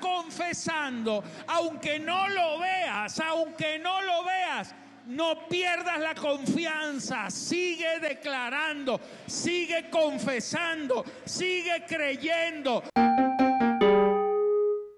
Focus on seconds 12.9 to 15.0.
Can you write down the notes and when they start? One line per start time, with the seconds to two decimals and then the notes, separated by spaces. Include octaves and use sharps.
12.96 A#3 G5
13.18 C4
13.39 C4 G5
13.60 A#3
13.81 G3 G#4